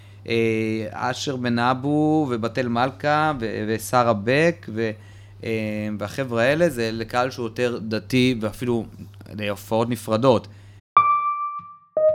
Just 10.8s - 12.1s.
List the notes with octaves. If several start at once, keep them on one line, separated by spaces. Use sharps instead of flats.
D6
D#5